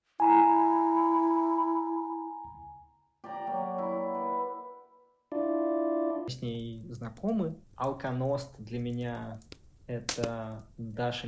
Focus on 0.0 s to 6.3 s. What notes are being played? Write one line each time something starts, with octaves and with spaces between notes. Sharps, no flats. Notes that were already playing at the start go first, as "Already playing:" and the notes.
E4 G#5 A#5
G4 D5 G5 A#5
F#3 A#3
E4
B4
D4 E4 F4 D5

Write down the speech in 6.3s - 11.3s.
с ней знакомы. Алконост для меня это Даша